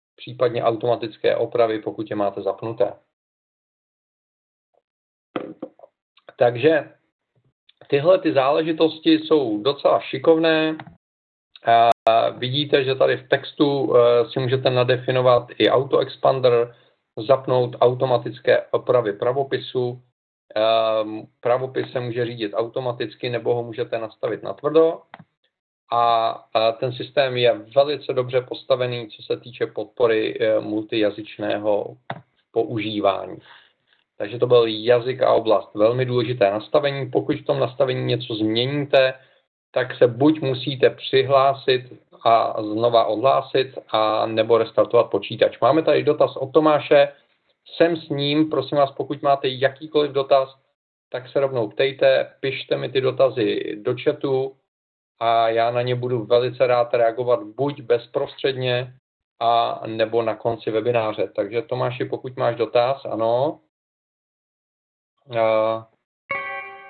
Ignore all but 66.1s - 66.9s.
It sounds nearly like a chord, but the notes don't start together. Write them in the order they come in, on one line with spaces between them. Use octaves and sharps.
C#5 G4 G5